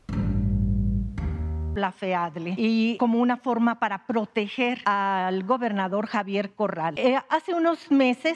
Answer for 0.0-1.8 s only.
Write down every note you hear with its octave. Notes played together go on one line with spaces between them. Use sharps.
A1 G2
D#2